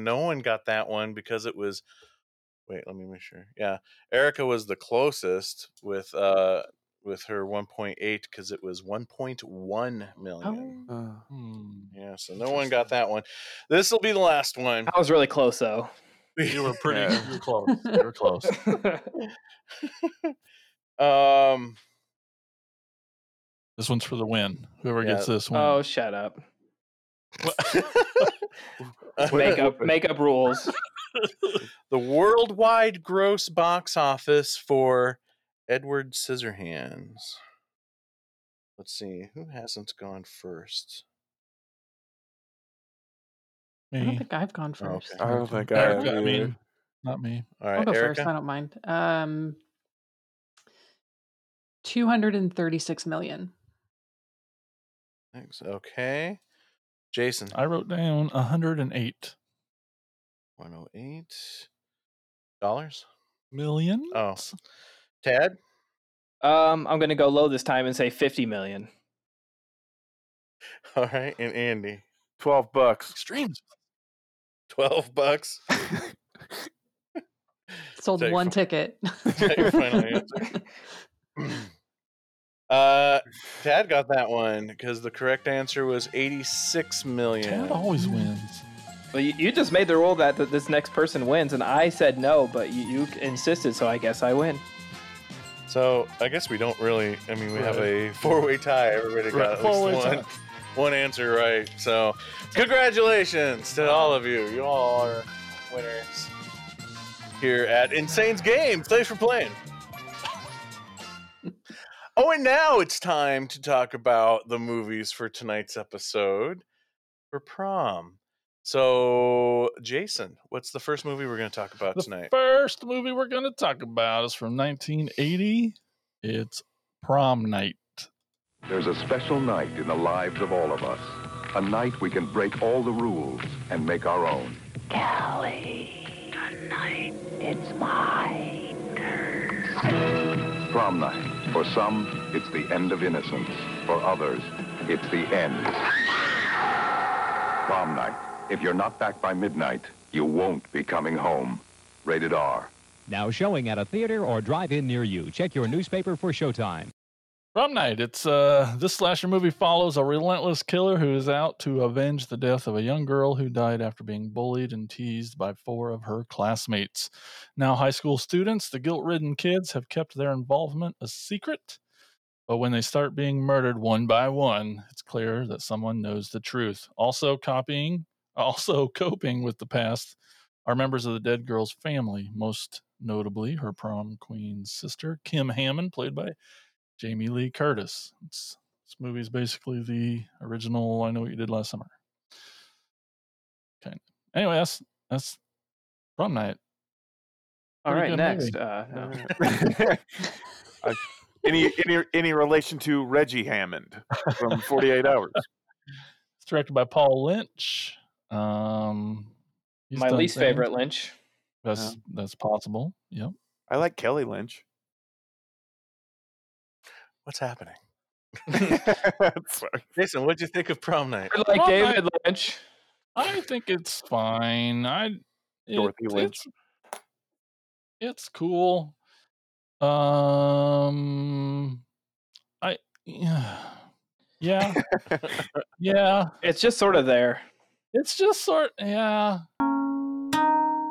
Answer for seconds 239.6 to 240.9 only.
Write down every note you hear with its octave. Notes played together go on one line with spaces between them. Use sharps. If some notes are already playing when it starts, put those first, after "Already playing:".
Already playing: A#3 C#4
D#4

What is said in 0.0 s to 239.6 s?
no one got that one because it was. Wait, let me make sure. Yeah, Erica was the closest with uh with her one point eight because it was one point one million. Oh, Hmm. Yeah, so no one got that one. This will be the last one. I was really close though. You were pretty. Yeah. You were close. You were close. Um, This one's for the win. Whoever Yeah. gets this one. oh, shut up. Makeup makeup rules. the worldwide gross box office for Edward Scissorhands. Let's see who hasn't gone first. I don't think I've gone first. okay. I don't think I have I mean, not me. All I'll right, go first. I don't mind. Um, 236 million. Thanks. Okay, Jason. I wrote down 108 One hundred eight dollars. million. Oh, Tad. Um, I'm gonna go low this time and say 50 million. All right, and Andy. 12 bucks. Extremes. Twelve bucks. Sold Take one fi- ticket. that your final answer? uh, Tad got that one because the correct answer was eighty-six million. Tad always wins. Well, you, you just made the rule that, that this next person wins, and I said no, but you, you insisted, so I guess I win. So I guess we don't really. I mean, we have a four-way tie. Everybody got Right, at least one, tie. one answer right. So congratulations to all of you. You all are winners here at Insane's Games. Thanks for playing. Oh, and now it's time to talk about the movies for tonight's episode for prom. So, Jason, what's the first movie we're going to talk about The tonight? first movie we're going to talk about is from 1980. It's Prom Night. There's a special night in the lives of all of us. A night we can break all the rules and make our own. Callie, tonight it's my turn. Prom night. For some, it's the end of innocence. For others, it's the end. Prom night. If you're not back by midnight, you won't be coming home. Rated R. Now showing at a theater or drive-in near you. Check your newspaper for showtime. Prom Night. It's uh this slasher movie follows a relentless killer who is out to avenge the death of a young girl who died after being bullied and teased by four of her classmates. Now high school students, the guilt-ridden kids have kept their involvement a secret. But when they start being murdered one by one, it's clear that someone knows the truth. Also copying, also coping with the past are members of the dead girl's family, most notably her prom queen's sister, Kim Hammond, played by Jamie Lee Curtis. It's, this movie is basically the original I Know What You Did Last Summer. Okay. Anyway, that's that's prom night. All Pretty right, next. movie. Uh, Uh, any any any relation to Reggie Hammond from 48 Hours? It's directed by Paul Lynch. Um, my least things. favorite Lynch. That's that's possible. Yep. I like Kelly Lynch. What's happening? Sorry. Jason, what'd you think of prom night? I like Well, David Lynch. I think it's fine. I it- Dorothy Lynch. It's, it's cool. Um, I yeah, yeah, yeah. It's just sort of there. It's just sort. Yeah,